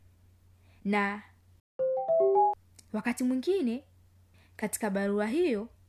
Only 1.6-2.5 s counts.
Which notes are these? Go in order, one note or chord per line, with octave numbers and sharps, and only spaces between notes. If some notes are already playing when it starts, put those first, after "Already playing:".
C5
G5
E5
G4
G#5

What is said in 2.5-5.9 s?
wakati mwingine katika barua hiyo